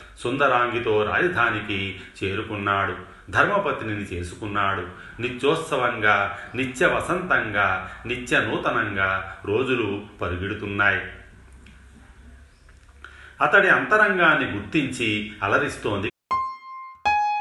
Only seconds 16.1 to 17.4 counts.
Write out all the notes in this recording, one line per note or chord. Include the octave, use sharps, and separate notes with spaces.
C6
G#5